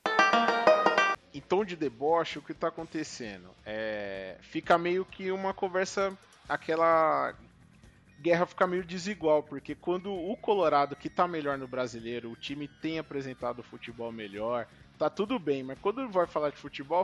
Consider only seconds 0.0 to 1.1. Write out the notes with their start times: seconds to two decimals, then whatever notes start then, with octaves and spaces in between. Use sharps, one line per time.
0.06 A4
0.19 G4
0.33 A#3
0.48 A#4
0.67 D#5
0.86 A#4
0.98 G4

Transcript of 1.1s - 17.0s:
em tom de deboche o que tá acontecendo. É, fica meio que uma conversa, aquela guerra fica meio desigual, porque quando o Colorado, que tá melhor no brasileiro, o time tem apresentado futebol melhor, tá tudo bem, mas quando vai falar de futebol,